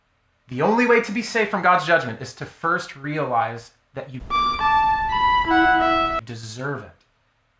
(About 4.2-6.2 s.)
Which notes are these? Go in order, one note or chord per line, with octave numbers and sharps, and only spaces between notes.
D6
A5
B5
E4 F#5
E5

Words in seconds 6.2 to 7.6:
deserve it.